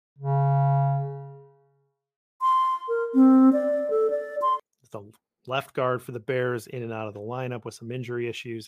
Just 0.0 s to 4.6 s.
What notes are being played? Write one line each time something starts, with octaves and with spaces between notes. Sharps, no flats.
C#3
C6
A#4
C4
D5
A4
D5
C6